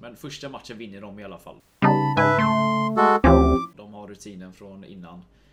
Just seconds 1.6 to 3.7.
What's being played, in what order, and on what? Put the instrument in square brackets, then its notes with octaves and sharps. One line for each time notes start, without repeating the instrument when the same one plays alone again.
[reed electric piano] C#3 A5 [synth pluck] G3 B3 D#4 [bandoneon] B5
[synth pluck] G#2 G#5 [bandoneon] B4 E5
[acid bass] A3 [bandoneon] C6
[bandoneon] G#3 F#4 A4
[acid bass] D2 [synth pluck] E3 F3 C#4 [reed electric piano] C4 G4 [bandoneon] D6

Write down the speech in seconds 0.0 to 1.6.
Men första matchen vinner de i alla fall.